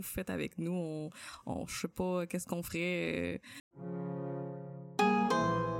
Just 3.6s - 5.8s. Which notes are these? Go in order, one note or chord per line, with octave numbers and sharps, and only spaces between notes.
C#3 F3
G3 A#3 G#4
A#1 E3 C5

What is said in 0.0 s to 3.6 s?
faites avec nous. On, on je sais pas qu'est-ce qu'on ferait euh,